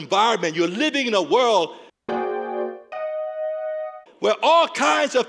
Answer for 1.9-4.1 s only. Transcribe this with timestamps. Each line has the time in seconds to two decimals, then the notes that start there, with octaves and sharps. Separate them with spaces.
2.09 A#3 F#4 G#4 C5 D5 G5
2.92 D#5 F#5